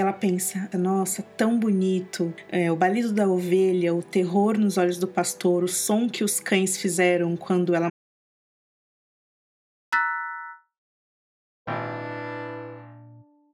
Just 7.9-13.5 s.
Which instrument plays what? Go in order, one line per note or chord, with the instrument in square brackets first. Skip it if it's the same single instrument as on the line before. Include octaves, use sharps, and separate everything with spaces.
[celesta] A#5 E6 F#6 A6 B6
[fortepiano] G#1 G5 [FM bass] A#2 [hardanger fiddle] D4 [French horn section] E4 B4